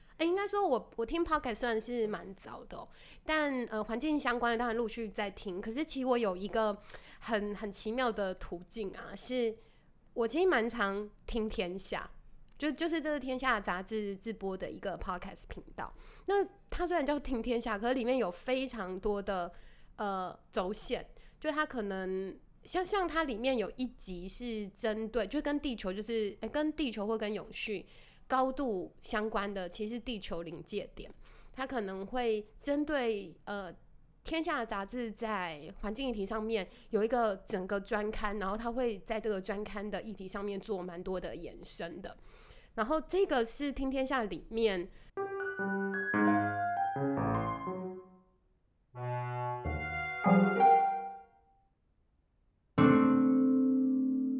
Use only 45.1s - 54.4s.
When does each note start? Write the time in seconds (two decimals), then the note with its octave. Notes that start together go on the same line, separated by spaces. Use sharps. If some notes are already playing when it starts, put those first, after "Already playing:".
45.17 G4
45.40 F#6
45.59 G3
45.94 G#6
46.14 G#2
46.27 F5
46.77 G5
46.96 C#3
47.17 A1
47.35 C6
47.67 F#3
48.94 B2
49.65 D#2 F#4 B4 F5
50.24 F3 G3 G#4
50.56 A#4 G5
52.78 A3 C4 D4